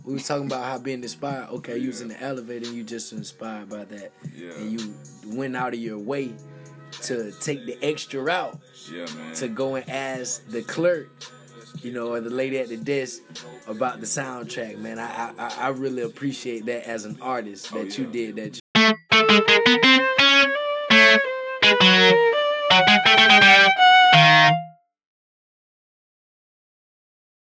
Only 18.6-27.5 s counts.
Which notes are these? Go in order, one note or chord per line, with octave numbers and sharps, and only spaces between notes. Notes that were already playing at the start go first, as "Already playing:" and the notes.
A3
A3 A4
G#3
G#3 A#4
B3
C4 C5
C#4 C#5
D5
A3 C#5
C5
G#3 B4
F#3
A#4
D5
F#3 F#5
G#3
A3 G5
A3
G#3
G3
F#5
D#3 F5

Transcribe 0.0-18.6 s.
We was talking about how being inspired. Okay, you was in the elevator and you just inspired by that, Yeah. and you went out of your way to take the extra route Yeah, man. to go and ask the clerk, you know, or the lady at the desk about the soundtrack, man. I I, I really appreciate that as an artist oh, that Oh, you did that